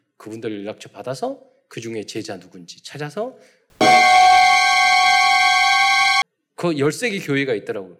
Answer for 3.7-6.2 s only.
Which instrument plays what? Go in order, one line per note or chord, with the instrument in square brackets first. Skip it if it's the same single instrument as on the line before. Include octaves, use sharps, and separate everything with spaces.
[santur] F#5 [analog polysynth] G5 C#6 C7